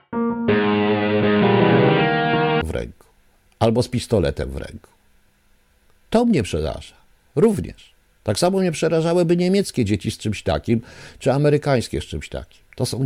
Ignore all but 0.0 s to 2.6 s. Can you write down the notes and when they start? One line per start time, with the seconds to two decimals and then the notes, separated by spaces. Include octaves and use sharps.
0.13 A#3
0.30 A#3
0.48 G#2 G#3
1.23 G#2 G#3
1.41 A#2 G3
1.59 B2 E3
1.69 A#2 C#3
1.78 B2
1.84 D#3 G3
1.97 A#3
2.33 D#3